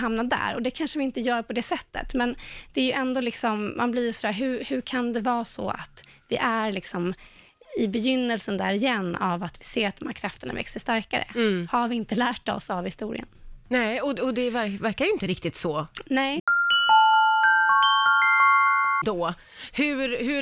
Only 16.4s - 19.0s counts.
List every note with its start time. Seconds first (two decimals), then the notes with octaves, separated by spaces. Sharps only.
16.48 F6
16.70 F#7
16.89 A5
17.13 F6
17.43 G6
17.69 C#6
17.83 G7
18.06 F6
18.22 C7
18.40 C#6
18.67 F#6
18.84 C#6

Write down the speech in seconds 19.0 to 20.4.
då. Hur, hur